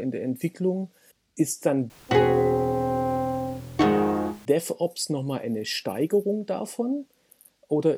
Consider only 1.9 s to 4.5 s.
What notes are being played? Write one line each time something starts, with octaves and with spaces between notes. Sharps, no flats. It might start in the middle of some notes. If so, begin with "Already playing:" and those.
E1 C4 F#4 G#4 B6
F2 G#2 D#3 G#3 D#4 F#4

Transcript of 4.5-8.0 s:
DevOps nochmal eine Steigerung davon? Oder